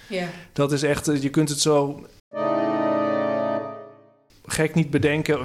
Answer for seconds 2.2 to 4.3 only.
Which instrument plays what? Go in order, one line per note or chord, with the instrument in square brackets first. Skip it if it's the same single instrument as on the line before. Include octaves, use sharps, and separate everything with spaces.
[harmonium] A2 C#3 A3 D#4 D5 D#5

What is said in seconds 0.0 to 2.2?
ja. Dat is echt, eh, je kunt het zo